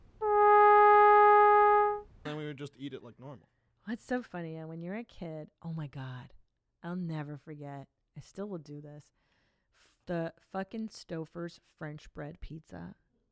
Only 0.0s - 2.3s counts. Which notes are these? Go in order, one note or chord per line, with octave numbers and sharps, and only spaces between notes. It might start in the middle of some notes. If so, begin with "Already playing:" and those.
G#4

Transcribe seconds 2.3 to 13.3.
then we would just eat it like normal. What's so funny? When you're a kid, oh my god, I'll never forget. I still will do this. F- The fucking Stouffer's French bread pizza.